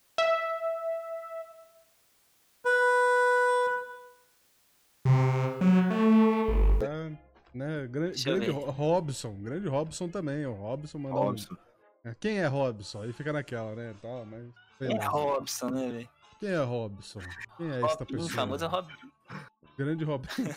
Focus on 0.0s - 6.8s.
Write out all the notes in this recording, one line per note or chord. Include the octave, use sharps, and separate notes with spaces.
E5
B4
C3
F#3
A3
G1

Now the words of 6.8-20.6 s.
Tá, né, grande, grande Robson. Grande Robson também. O Robson mandou. Robson. Um... É, quem é Robson? Aí fica naquela, né? Tal, mas... Quem é Robson, né, velho? Quem é Robson? Quem é esta pessoa? O famoso Robson. Grande Robinho.